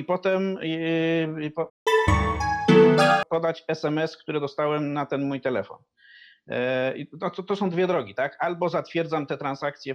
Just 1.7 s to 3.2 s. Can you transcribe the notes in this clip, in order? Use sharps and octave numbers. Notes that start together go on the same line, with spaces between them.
A4 B5 A6
D2 G2 D#3 C#6
G#5
D#3 F#3 B3 E4 A4
D5 F5 G5 D#6 F6 G#6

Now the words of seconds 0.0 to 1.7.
potem e,